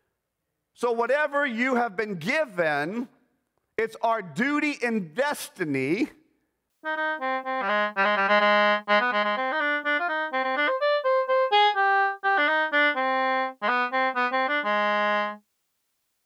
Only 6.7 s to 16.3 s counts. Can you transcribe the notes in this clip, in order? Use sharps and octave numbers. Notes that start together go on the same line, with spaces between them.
D#4
D#4
C4
C4
G3
G#3
G3
G#3
G3
G#3
G#3
G#3
B3
G#3
G#3
C4
D#4
D4
D4
F4
D#4
C4
C4
D4
C5
D5
C5
C5
G#4
G4
G4
D4
D#4
D4
C4
G#3
B3
C4
B3
C4
D4
G#3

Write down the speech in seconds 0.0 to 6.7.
So, whatever you have been given, it's our duty and destiny